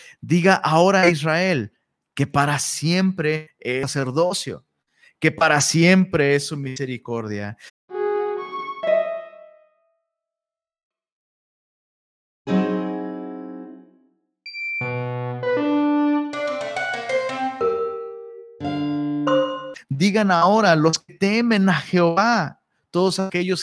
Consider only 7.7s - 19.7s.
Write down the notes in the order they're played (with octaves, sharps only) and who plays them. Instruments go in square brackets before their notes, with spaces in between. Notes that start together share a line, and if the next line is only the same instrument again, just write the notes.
[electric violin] F#4 G#4
C#6
[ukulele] D#5 E5
[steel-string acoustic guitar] F#3 C4 D#4 E4 G#4
[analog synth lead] D7
B2
B4
D4
[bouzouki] D4
C4
A3
F#5
A#3
C5
C4
[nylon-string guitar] G4 [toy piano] A#4
[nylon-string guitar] D3 F5
[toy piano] C5 C6 D#6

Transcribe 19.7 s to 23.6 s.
Digan ahora los que temen a Jehová todos aquellos